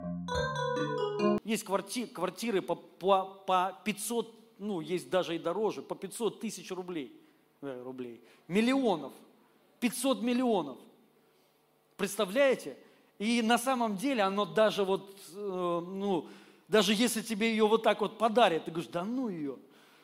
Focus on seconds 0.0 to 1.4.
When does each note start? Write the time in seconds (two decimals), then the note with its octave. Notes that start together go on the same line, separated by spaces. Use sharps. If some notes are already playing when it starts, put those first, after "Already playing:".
Already playing: F2
0.28 B4
0.35 D2 C5
0.55 B4
0.76 D3 B4
0.98 G#4
1.19 G#3 F4